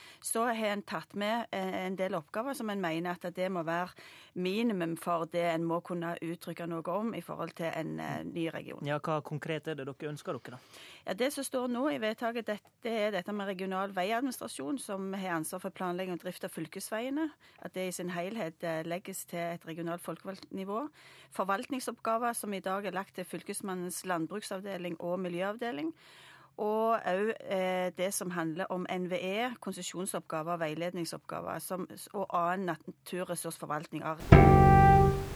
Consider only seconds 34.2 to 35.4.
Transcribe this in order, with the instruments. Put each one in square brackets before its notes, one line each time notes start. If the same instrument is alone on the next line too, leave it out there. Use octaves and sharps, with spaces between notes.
[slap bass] F#1 D#2 [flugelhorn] G4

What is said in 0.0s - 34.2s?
så har en tatt med eh, en del oppgaver som en mener at det må være minimum for det en må kunne uttrykke noe om i forhold til en uh, ny region. Ja, Hva konkret er det dere ønsker dere, da? Ja, Det som står nå i vedtaket, det er dette med regional veiadministrasjon, som har ansvar for planlegging og drift av fylkesveiene. At det i sin helhet legges til et regionalt folkevalgt nivå. Forvaltningsoppgaver som i dag er lagt til Fylkesmannens landbruksavdeling og miljøavdeling. Og òg eh, det som handler om NVE, konsesjonsoppgaver, veiledningsoppgaver som, og annen naturressursforvaltning av